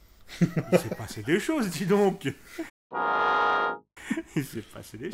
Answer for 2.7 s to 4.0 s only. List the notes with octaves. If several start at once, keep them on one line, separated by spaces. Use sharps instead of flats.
G#1 F#2 B2 F3 G#4 A#4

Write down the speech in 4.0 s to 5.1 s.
Il s'est passé des choses.